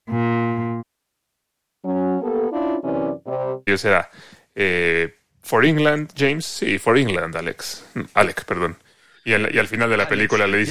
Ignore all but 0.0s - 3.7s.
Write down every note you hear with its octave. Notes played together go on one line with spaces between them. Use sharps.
A#2
F#3 C#4
A#3 B3 G4 A4
C#4 D4 E4 F4
F#2 C3 E3 C#4 E4 D5
C3 G3